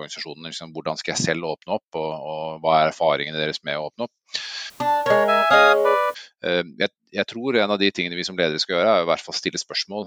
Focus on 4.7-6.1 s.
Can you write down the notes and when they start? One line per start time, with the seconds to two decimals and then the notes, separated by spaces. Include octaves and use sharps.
4.80 D4
5.06 G#3 A#4 C#5
5.28 E5 G#5
5.50 G#3 C#4 F5 G#5 D#6
5.85 B4 D5